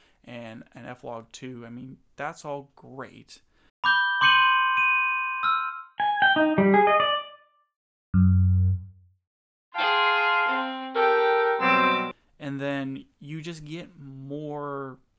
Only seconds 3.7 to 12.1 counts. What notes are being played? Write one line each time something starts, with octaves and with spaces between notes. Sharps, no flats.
B5 D6 G6 G7
C6 D6 G6 C#7 D#7 F#7
D#7
E6 F6
G#5
G5
D#4
G3
G#4
D#5
D5
F#2
G#4 F5 G5 A5 C6
C4
G4 A4 A#4 G5
B2 F#3 G3 C4 D6 E6